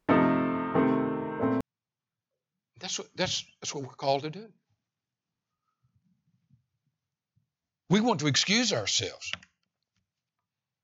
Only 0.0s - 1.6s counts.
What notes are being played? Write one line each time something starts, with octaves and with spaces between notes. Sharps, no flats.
C3 F3 A3 D#4 A4
C3 D#3 A3 C4
A#2 A3 C4